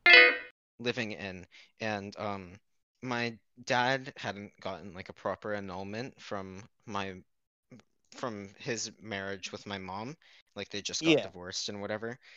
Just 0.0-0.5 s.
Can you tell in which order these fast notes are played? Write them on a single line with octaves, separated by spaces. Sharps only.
F4 E5 B4 D#4